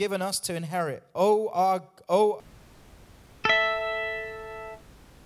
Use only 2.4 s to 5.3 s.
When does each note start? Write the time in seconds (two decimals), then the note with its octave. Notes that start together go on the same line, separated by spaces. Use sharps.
3.45 A4 E5